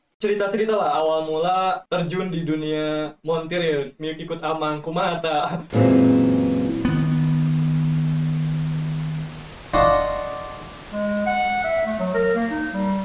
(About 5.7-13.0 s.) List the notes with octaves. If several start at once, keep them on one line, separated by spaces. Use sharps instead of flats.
F#2 A#2 E3 G#3 C4
D#3 B3
D4 D#5 F5 F#5 C6 C#6
G#3
F#5
E5
A3
F#3
A#4
A#3
D#4
G3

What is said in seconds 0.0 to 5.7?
Cerita-cerita lah awal mula terjun di dunia montir ya ikut amang kumata.